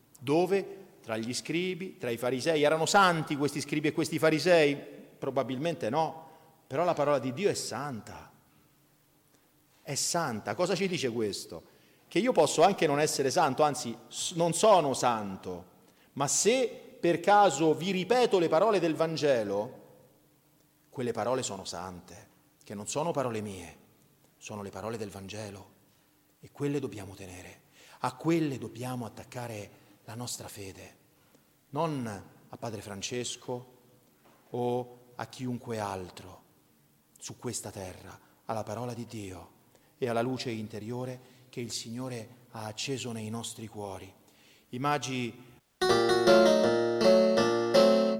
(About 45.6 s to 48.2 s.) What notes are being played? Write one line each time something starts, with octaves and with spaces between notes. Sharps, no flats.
F#4
A#2 G4
F#4
F#3 A3 F4
D#4
A#2
F#3 A3
A#2 D4
F#3 A3 C4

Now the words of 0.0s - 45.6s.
dove tra gli scribi, tra i farisei, erano santi questi scribi e questi farisei? Probabilmente no, però la parola di Dio è santa è santa. Cosa ci dice questo? Che io posso anche non essere santo, anzi non sono santo, ma se per caso vi ripeto le parole del Vangelo, quelle parole sono sante, che non sono parole mie, sono le parole del Vangelo e quelle dobbiamo tenere, a quelle dobbiamo attaccare la nostra fede, non a Padre Francesco o a chiunque altro su questa terra, alla parola di Dio e alla luce interiore che il Signore ha acceso nei nostri cuori. I magi